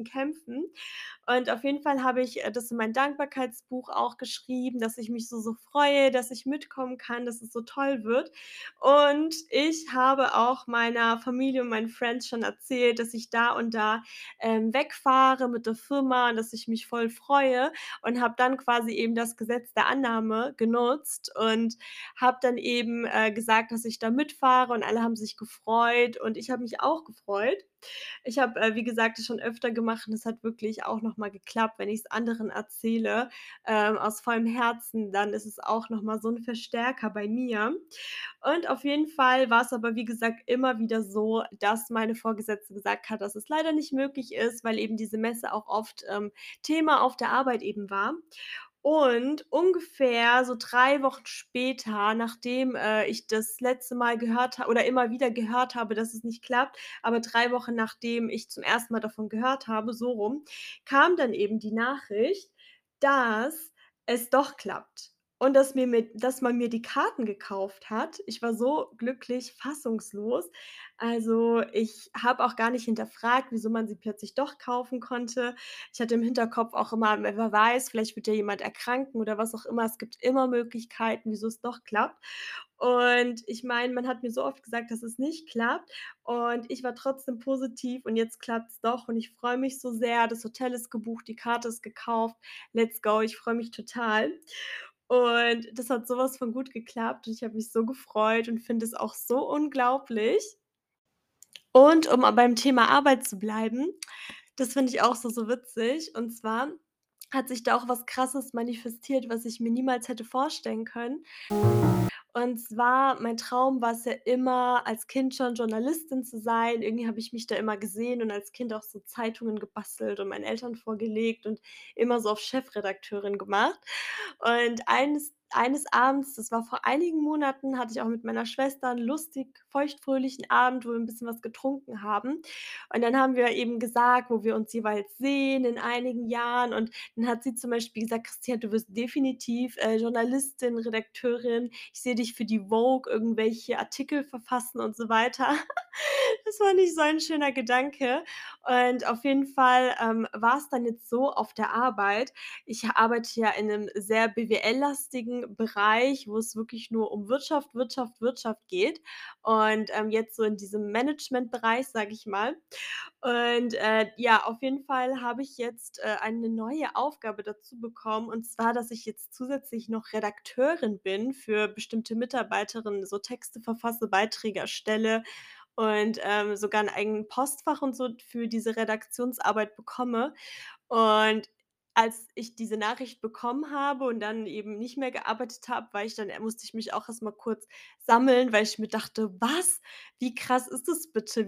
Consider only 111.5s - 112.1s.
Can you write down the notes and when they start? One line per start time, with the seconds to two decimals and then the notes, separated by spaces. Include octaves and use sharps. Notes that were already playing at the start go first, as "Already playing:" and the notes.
Already playing: G#3 F4
111.63 A#2
111.83 B1